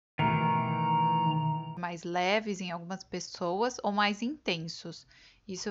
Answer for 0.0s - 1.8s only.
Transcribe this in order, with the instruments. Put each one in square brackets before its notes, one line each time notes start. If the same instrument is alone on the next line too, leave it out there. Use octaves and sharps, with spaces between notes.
[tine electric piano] B2 A3 F6 [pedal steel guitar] D#3 E3 [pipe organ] A#5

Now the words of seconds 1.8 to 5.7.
mais leves em algumas pessoas ou mais intensos. Isso